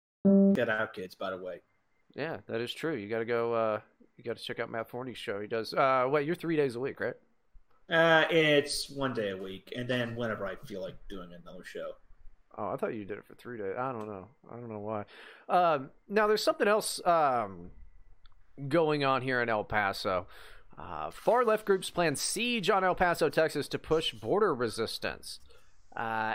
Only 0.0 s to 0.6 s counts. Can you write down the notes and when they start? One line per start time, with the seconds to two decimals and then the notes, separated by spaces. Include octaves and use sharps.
0.25 G3